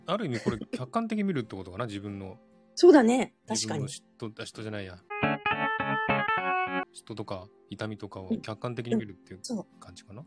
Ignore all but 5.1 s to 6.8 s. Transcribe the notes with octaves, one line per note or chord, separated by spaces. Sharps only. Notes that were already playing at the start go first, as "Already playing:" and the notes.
Already playing: G#4
D3 A3 C#4
G#4
D3 A3 C#4 A4
C#3 G#3 C#4 A4
C#3 G#3 C#4 A4
G#4
A4
F#3 C#4 F#4
F#3 C#4